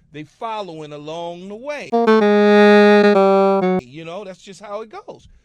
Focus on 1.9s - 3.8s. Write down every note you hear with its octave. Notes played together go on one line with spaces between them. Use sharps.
A#3
A3
G#3
G#3
G3
F#3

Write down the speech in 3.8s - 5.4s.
You know, that's just how it goes.